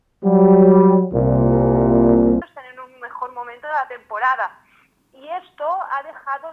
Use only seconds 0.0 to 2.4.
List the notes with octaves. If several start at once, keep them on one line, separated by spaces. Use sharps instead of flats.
F#3 G3
C2 A#2